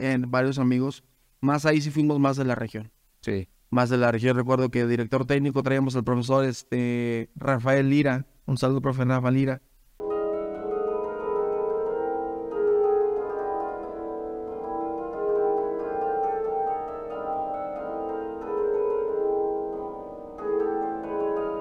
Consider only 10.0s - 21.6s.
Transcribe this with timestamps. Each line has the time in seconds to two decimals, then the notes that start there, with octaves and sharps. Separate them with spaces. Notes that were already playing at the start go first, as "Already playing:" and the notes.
Already playing: G2 E3 G#3
10.10 D#5 F5
10.33 E5 F#5
10.54 G#2 F3 A3 E5 F#5
10.71 D#5 F5
10.87 A4 B4
11.03 A#4 C5
11.20 C3 F3 G#3 B3 A4 B4
11.36 A4 B4
11.52 A4 B4
11.69 A#4 C5
11.85 E3 A3 C4 D#4 A#4 C5
12.51 C#3 F3 A#3 G#4 A#4
12.67 G4 A4
12.84 F#4 G#4
13.01 F4
13.16 B2 G#3 B3 D4 F4
13.29 G4
13.39 E4 F#4
13.60 F4
13.68 E4
13.83 D3 F#3 B3 D4 E4
14.47 E3 G3 A#3 F4
14.64 E4
14.81 F4
14.98 F4
15.13 D#3 G#3 C#4 E4 F4
15.29 G4
15.35 E4 F#4
15.57 E4 F#4
15.79 F#2 D3 F3 F4 G4
16.01 F4 G4
16.23 G4 A4
16.44 D#3 F#3 A#3 C#4 G4 A4
16.66 C#5 D#5
16.88 D5 E5
17.10 G2 D#3 G3 C4 D#5 F5
17.33 D5 E5
17.54 E5 F#5
17.75 E3 A3 C4 D#4 D#5 F5
18.09 A#4 C5
18.41 C#3 F#3 A#3 D4 A4 B4
18.57 A#4 C5
18.74 A4 B4
18.90 A#4 C5
19.08 E3 G#3 C4
19.72 D#3 F#3 B3 D4
20.38 E3 A3 C#4 F#4 G#4
20.59 G4 A4
20.81 C5 D5
21.03 G2 E3 G#3 B4 C#5
21.20 B4 C#5
21.36 D#5 F5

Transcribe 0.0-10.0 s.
en varios amigos. Más ahí sí fuimos más de la región. Sí. Más de la región. Recuerdo que director técnico traíamos al profesor este, Rafael Lira. Un saludo, profe Rafael Lira.